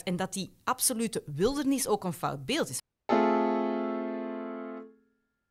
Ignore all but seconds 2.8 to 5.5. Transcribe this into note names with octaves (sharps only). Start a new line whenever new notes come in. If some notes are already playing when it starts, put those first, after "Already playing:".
A3 C4 F4 G#4 A4